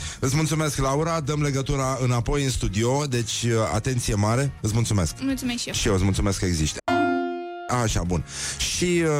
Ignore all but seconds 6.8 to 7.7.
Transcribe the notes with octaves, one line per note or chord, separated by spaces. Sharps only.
C4 F4
D4
C4